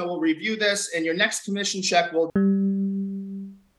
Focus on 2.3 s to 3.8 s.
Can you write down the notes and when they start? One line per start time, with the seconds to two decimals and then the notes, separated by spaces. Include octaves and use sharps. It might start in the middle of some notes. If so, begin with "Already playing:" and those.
2.36 G3